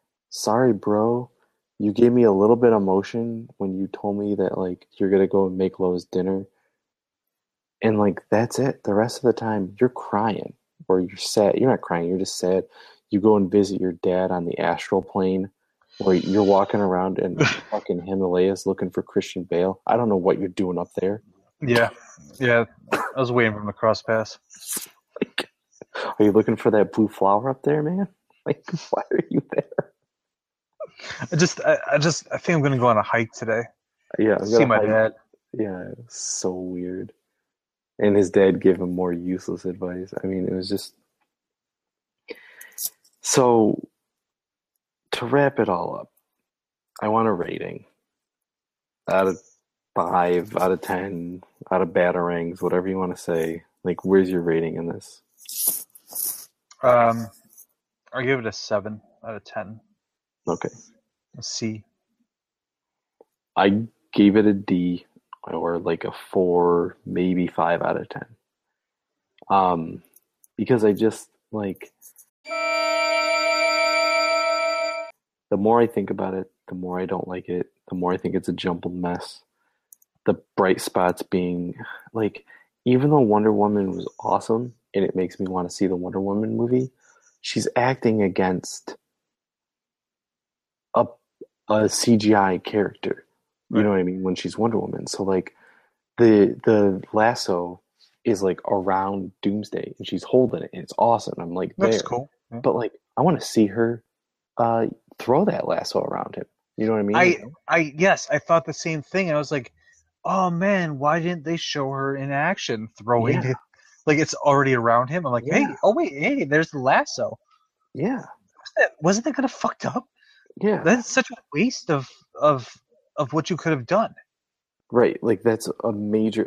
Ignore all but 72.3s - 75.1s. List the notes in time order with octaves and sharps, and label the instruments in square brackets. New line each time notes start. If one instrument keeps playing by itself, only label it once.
[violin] D#4 D7 [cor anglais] E5